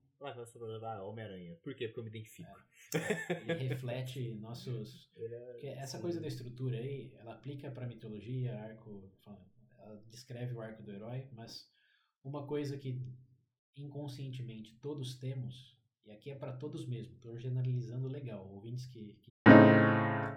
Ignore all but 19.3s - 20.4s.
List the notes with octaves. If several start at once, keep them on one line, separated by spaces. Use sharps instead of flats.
A2 C#3 C4 D#4